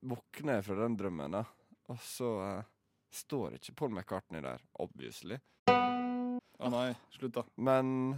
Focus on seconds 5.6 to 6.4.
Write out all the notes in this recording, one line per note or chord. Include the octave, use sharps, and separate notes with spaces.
B3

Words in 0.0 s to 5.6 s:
våkner jeg fra den drømmen, da. Og så uh, står ikke Paul McCartney der, obviously.